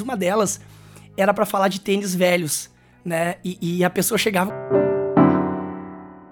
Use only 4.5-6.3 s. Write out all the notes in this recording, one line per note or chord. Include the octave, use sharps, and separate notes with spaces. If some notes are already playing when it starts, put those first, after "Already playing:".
Already playing: C3 G3
C3 G3 D4
F#2 D3 F#3 C4 E4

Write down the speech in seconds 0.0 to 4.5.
Uma delas era para falar de tênis velhos, né? E, e, a pessoa chegava